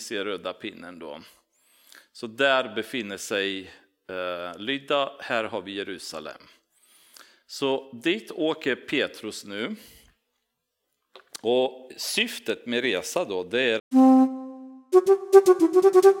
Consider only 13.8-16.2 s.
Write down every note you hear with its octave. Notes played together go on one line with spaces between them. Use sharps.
C4
F#4
G4
G4
F#4
E4
F#4
G4
F#4
G4